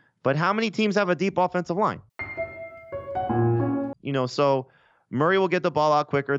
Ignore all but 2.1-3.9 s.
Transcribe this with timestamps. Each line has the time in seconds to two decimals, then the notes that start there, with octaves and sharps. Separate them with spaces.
2.19 C7
2.37 E5
2.92 C#5
3.15 F#5
3.29 A#2
3.60 C#4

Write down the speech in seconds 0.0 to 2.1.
But how many teams have a deep offensive line?